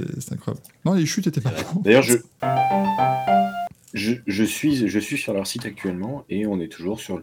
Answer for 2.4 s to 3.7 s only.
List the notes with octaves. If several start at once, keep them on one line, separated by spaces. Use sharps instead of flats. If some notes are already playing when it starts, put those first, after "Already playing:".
C3 F5
G5
G3 A5
A5
C3 G5
G3 F5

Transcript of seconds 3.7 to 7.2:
je, je suis, je suis sur leur site actuellement et on est toujours sur le